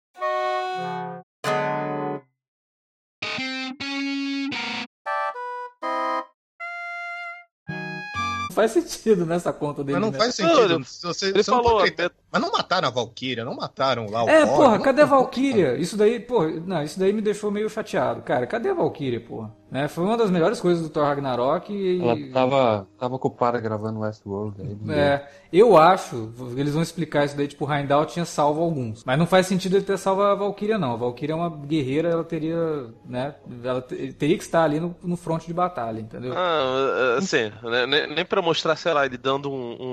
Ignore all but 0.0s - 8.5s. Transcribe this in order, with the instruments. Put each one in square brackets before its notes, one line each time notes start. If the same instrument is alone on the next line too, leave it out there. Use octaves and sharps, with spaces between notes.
[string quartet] F#4 [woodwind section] D#5 C#6
[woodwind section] C#3 F3
[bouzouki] D3 F#3 G#3 B3
[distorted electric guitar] A3 D#5
C4
C#4 G#5
B3 A#4
[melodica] D5 E5 G5 A5
B4
C4 E4 D#5 C6
[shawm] F5
[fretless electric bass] D#3 F#3 [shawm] G#5
[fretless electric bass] F#2 A#3 [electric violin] D6